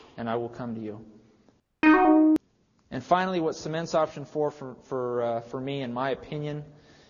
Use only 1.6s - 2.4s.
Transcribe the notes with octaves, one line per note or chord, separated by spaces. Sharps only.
D#4
F#4
D#4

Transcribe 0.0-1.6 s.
and I will come to you.